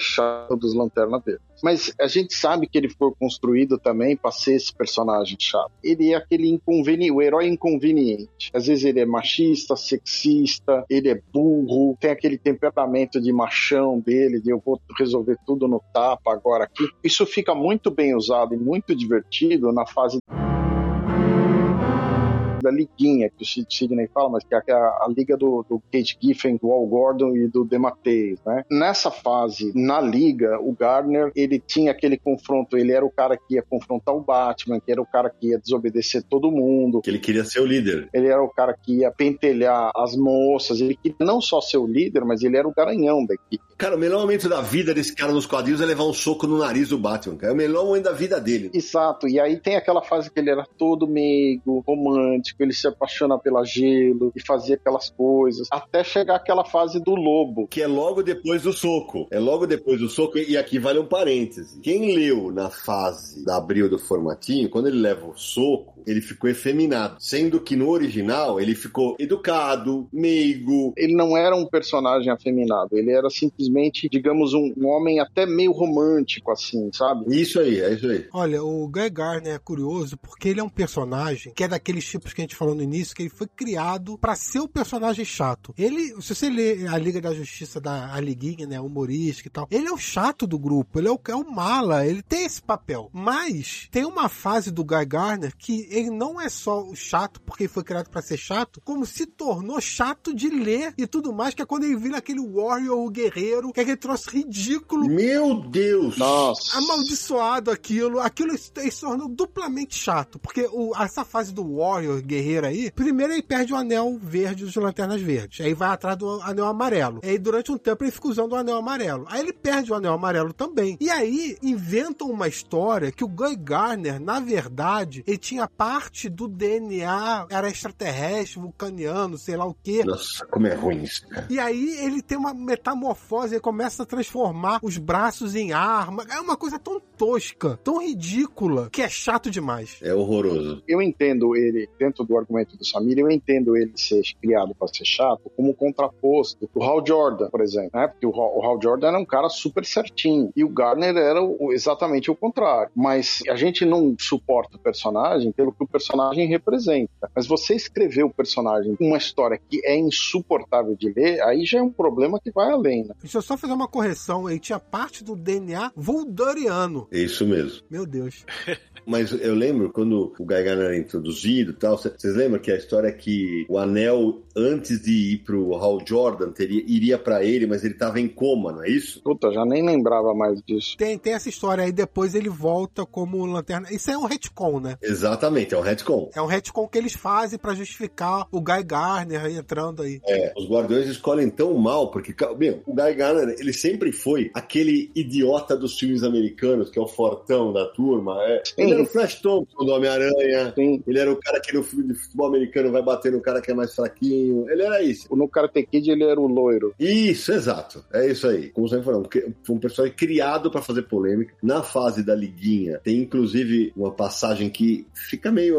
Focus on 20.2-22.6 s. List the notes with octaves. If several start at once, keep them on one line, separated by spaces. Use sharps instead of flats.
C#2 D3 E3 F3
D2 C#3 F3 F#3 G#3 A3
E2 A#2 C#3 G3 B3 C4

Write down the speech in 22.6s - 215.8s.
da liguinha, que o Sid- Sidney fala, mas que é a, a liga do, do Kate Giffen, do Al Gordon e do DeMatteis, né? Nessa fase, na liga, o Gardner, ele tinha aquele confronto, ele era o cara que ia confrontar o Batman, que era o cara que ia desobedecer todo mundo, Que ele queria ser o líder. ele era o cara que ia pentelhar as moças, ele queria não só ser o líder, mas ele era o garanhão da equipe. Cara, o melhor momento da vida desse cara nos quadrinhos é levar um soco no nariz do Batman, cara. É o melhor momento da vida dele. Exato, e aí tem aquela fase que ele era todo meigo, romântico, ele se apaixona pela gelo e fazia aquelas coisas, até chegar aquela fase do lobo. Que é logo depois do soco. É logo depois do soco, e aqui vale um parêntese. Quem leu na fase da Abril período formatinho, quando ele leva o soco, ele ficou efeminado. Sendo que no original ele ficou educado, meigo. Ele não era um personagem afeminado, ele era simplesmente, digamos, um, um homem até meio romântico, assim, sabe? Isso aí, é isso aí. Olha, o Guy Garner é curioso porque ele é um personagem que é daqueles tipos que a gente falou no início, que ele foi criado para ser o personagem chato. Ele, se você lê a Liga da Justiça da a Liguinha, né, humorística e tal, ele é o chato do grupo, ele é o, é o mala, ele tem esse papel. Mas tem uma fase do Guy Garner que ele não é só chato porque ele foi criado para ser chato, como se tornou chato de ler e tudo mais, que é quando ele vira aquele warrior, o guerreiro, que é aquele troço ridículo. Meu Deus! Nossa! Amaldiçoado aquilo, aquilo ele se tornou duplamente chato, porque o, essa fase do warrior, guerreiro aí, primeiro ele perde o anel verde dos lanternas verdes, aí vai atrás do anel amarelo. E aí durante um tempo ele fica usando o anel amarelo. Aí ele perde o anel amarelo também. E aí inventam uma história que o Guy Garner, na verdade, ele tinha parte do DNA, era extraterrestre, vulcaniano, sei lá o quê. Nossa, como é ruim isso, cara. E aí ele tem uma metamorfose, ele começa a transformar os braços em arma. É uma coisa tão tosca, tão ridícula, que é chato demais. É horroroso. Eu entendo ele, dentro do argumento do Samir, eu entendo ele ser criado para ser chato como contraposto do Hal Jordan, por exemplo, né? Porque o Hal, o Hal Jordan era um cara super certinho e o Garner era o, exatamente o contrário. Mas a gente não suporta o personagem pelo que o personagem representa. Mas você escrever o personagem uma história que é insuportável de ler, aí já é um problema que vai além, né? Deixa eu só fazer uma correção, ele tinha parte do DNA voldoriano. É isso mesmo. Meu Deus. Mas eu lembro quando o Guy Garner era introduzido e tal, vocês lembram que a história é que o anel, antes de ir pro Hal Jordan, teria, iria para ele, mas ele tava em coma, não é isso? Puta, já nem lembrava mais disso. Tem, tem essa história aí, depois ele volta como lanterna. Isso é um retcon, né? Exatamente, é um retcon. É um retcon que eles fazem para justificar o Guy Garner aí entrando aí. É, os Guardiões escolhem tão mal, porque, meu, o Guy Garner, ele sempre foi aquele idiota dos filmes americanos, que é o fortão da turma. É. Ele era o Flash Thompson do Homem-Aranha. Ele era o cara que no filme de futebol americano vai bater no cara que é mais fraquinho. Ele era isso. No Karate Kid ele era o loiro. Isso, exato. É isso aí. Como você falou, foi um personagem criado para fazer polêmica. Na fase da liguinha, tem inclusive uma passagem que fica meio